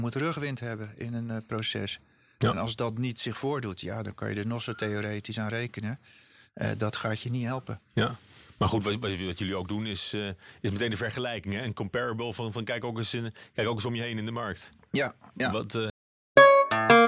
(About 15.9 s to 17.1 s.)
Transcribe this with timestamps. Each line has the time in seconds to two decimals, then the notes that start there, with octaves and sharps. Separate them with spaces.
16.37 C#5
16.71 A2
16.90 A#3